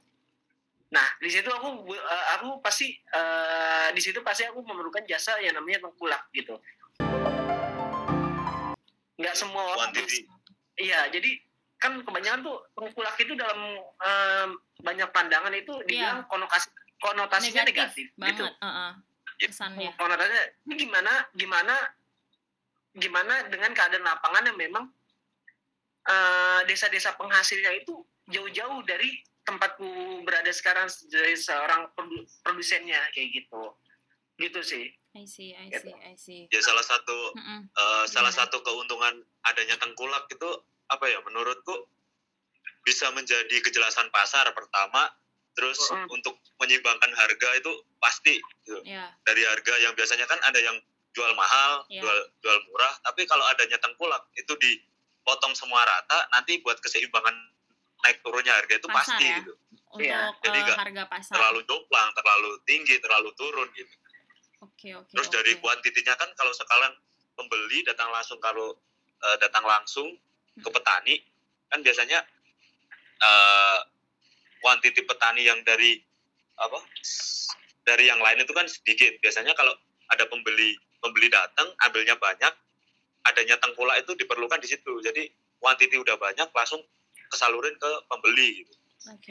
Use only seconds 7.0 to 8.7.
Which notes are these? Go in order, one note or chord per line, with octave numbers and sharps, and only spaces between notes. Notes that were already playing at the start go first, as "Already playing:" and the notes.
Already playing: D2 C3 E3 A3 D5
C5
D5
E5
F5
F5
A5
C6
D2 D3 F3 C4 D6
D6
C6
B5
C6